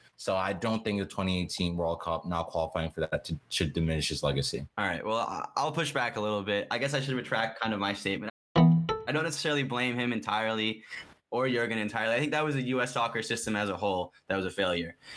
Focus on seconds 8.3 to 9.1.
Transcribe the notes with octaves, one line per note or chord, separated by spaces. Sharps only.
E3 B3
A4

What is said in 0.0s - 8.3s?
So I don't think the 2018 World Cup not qualifying for that to, should diminish his legacy. All right. Well, I'll push back a little bit. I guess I should retract kind of my statement.